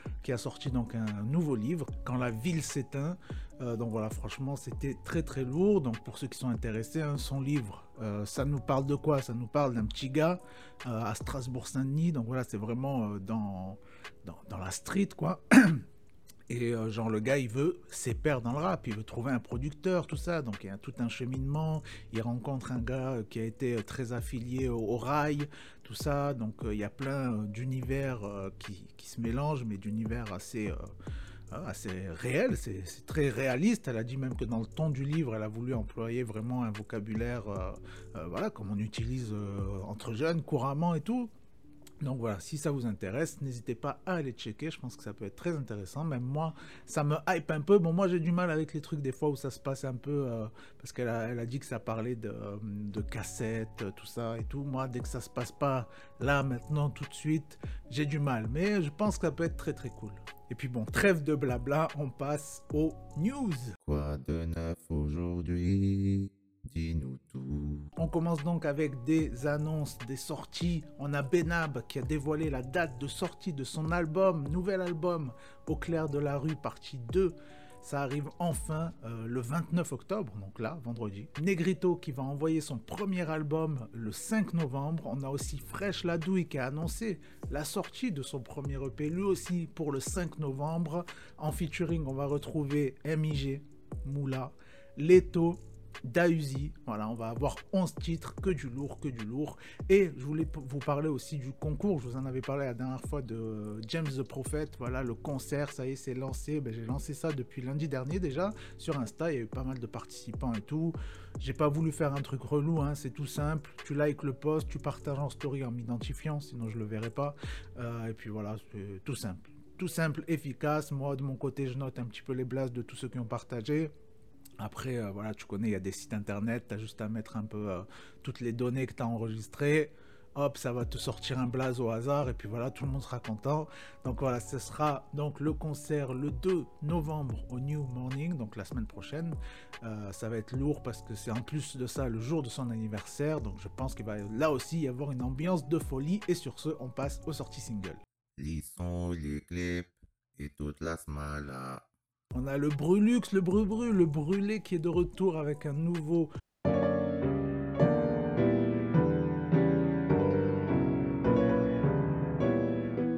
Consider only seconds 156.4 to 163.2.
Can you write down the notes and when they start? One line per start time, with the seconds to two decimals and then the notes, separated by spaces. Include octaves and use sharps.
156.65 F#2 D3 A#3 C#4 D5
156.74 C#5
156.83 D5
157.22 C#2 C#3 G3
157.75 C#5
157.79 E1 E2 D3 A#3 D5
158.37 A#2 G3 B3 E4
158.94 E2 D3 G3 B4
159.52 E2 C#3 G3 C#4
160.09 G1 G2 D3 F#3 A#4
160.20 B4
160.30 A#4
160.67 C#2 B2 F#3 C#4 E4
161.24 B1 A#2 A#3 C#4 E4 B4
161.36 C#5
161.49 B4
161.83 E1 D2 C#3 G3
162.40 A#2 G3 B3 E4 C#5
162.97 E3 B3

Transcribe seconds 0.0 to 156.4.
qui a sorti donc un nouveau livre, Quand la ville s'éteint. Euh, donc voilà, franchement c'était très très lourd. Donc pour ceux qui sont intéressés, hein, son livre, ça nous parle de quoi? Ça nous parle d'un petit gars à Strasbourg-Saint-Denis. Donc voilà, c'est vraiment dans, dans, dans la street quoi. Et euh, genre le gars il veut ses pairs dans le rap, il veut trouver un producteur, tout ça, donc il y a tout un cheminement, il rencontre un gars qui a été très affilié au, rail, tout ça, donc euh, il y a plein d'univers qui, qui, se mélangent, mais d'univers assez, assez réel, c'est très réaliste. Elle a dit même que dans le ton du livre, elle a voulu employer vraiment un vocabulaire, voilà, comme on utilise entre jeunes couramment et tout. Donc voilà, si ça vous intéresse, n'hésitez pas à aller checker, je pense que ça peut être très intéressant. Même moi, ça me hype un peu. Bon, moi j'ai du mal avec les trucs des fois où ça se passe un peu, euh, parce qu'elle a, dit que ça parlait de, de cassettes, tout ça et tout. Moi, dès que ça se passe pas là, maintenant, tout de suite, j'ai du mal. Mais je pense que ça peut être très très cool. Et puis bon, trêve de blabla, on passe aux news. Quoi de neuf aujourd'hui? Dis-nous. On commence donc avec des annonces, des sorties. On a Benab qui a dévoilé la date de sortie de son album, nouvel album, Au clair de la rue, partie 2. Ça arrive enfin euh, le 29 octobre, donc là, vendredi. Negrito qui va envoyer son premier album le 5 novembre. On a aussi Fresh Ladouille qui a annoncé la sortie de son premier EP, lui aussi pour le 5 novembre. En featuring, on va retrouver MIG, Moula, Leto, Dausi. Voilà, on va avoir 11 titres, que du lourd, que du lourd. Et je voulais vous parler aussi du concours. Je vous en avais parlé la dernière fois de James the Prophet. Voilà, le concert, ça y est, c'est lancé. Ben, j'ai lancé ça depuis lundi dernier déjà sur Insta. Il y a eu pas mal de participants et tout. J'ai pas voulu faire un truc relou, hein, c'est tout simple. Tu likes le post, tu partages en story en m'identifiant, sinon je le verrai pas. Euh, et puis voilà, c'est tout simple. Tout simple, efficace. Moi, de mon côté, je note un petit peu les blases de tous ceux qui ont partagé. Après, euh, voilà, tu connais, il y a des sites internet, tu as juste à mettre un peu euh, toutes les données que tu as enregistrées. Hop, ça va te sortir un blaze au hasard et puis voilà, tout le monde sera content. Donc voilà, ce sera donc le concert le 2 novembre au New Morning, donc la semaine prochaine. Euh, ça va être lourd parce que c'est en plus de ça le jour de son anniversaire. Donc je pense qu'il va là aussi y avoir une ambiance de folie. Et sur ce, on passe aux sorties singles. Les sons, les clips et toute la smala. On a le Brulux, le Bru-Bru, le Brûlé qui est de retour avec un nouveau